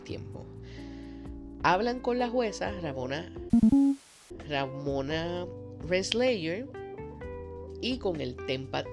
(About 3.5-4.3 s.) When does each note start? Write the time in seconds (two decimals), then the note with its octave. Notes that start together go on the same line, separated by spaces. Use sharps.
3.53 A#3
3.63 A3
3.72 C#4